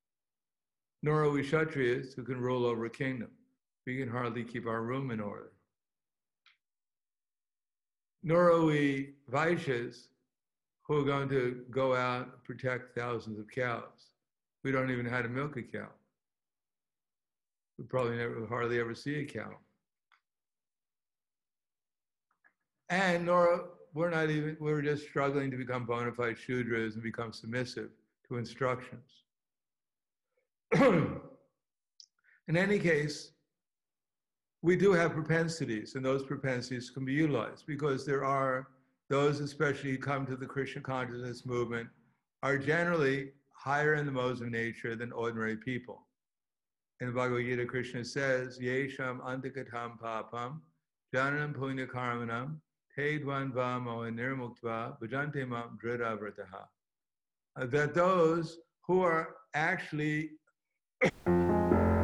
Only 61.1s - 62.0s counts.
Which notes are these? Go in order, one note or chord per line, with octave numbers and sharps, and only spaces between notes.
F2
G#3
F1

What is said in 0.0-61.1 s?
nor are we Kshatriyas who can rule over a kingdom. We can hardly keep our room in order nor are we Vaishyas who are going to go out and protect thousands of cows. We don't even know how to milk a cow. We probably never, hardly ever see a cow. And nor we're not even, we're just struggling to become bona fide Shudras and become submissive to instructions. In any case, we do have propensities, and those propensities can be utilized because there are those, especially who come to the Krishna consciousness movement, are generally higher in the modes of nature than ordinary people. In the Bhagavad Gita, Krishna says, Yesham antikatam papam, jananam punya karmanam, vamo nirmuktva, bhajante mam vrataha. Uh, that those who are actually